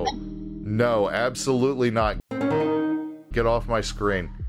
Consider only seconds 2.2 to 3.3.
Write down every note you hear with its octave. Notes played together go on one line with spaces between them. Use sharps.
C4
C#4
D#3
D#4